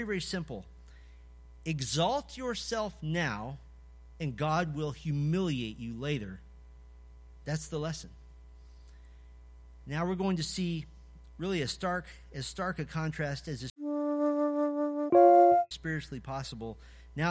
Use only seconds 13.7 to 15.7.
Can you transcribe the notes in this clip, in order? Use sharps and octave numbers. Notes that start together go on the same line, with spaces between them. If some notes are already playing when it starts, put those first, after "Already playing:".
D4
F4 C#5 F5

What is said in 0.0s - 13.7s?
very simple exalt yourself now, and God will humiliate you later. That's the lesson. Now we're going to see really a stark, as stark a contrast as is